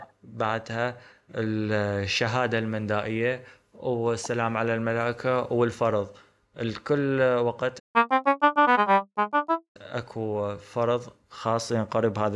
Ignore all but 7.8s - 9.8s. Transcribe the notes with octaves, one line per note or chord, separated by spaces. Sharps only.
A#3
C4
C#4
D4
D4
B3
G#3
G3
G#3
D4
E4